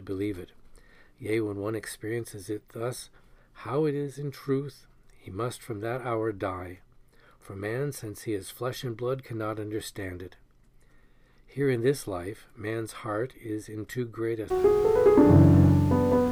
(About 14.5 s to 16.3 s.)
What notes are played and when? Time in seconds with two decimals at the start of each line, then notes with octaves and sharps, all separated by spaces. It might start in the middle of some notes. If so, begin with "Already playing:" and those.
Already playing: F#4
14.64 G#4
14.84 A4
14.95 B4
15.06 G#4
15.17 D4
15.27 F#2 C#3 E3
15.91 B3
16.12 B3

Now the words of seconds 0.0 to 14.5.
believe it. Yea, when one experiences it thus, how it is in truth, he must from that hour die. For man, since he is flesh and blood, cannot understand it. Here in this life, man's heart is in too great a